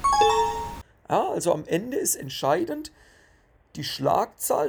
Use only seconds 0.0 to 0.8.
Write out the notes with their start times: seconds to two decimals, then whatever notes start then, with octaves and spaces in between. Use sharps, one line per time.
0.04 C#6
0.13 G#5
0.21 A4
0.30 A#5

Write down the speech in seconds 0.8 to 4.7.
Ja, also am Ende ist entscheidend die Schlagzahl.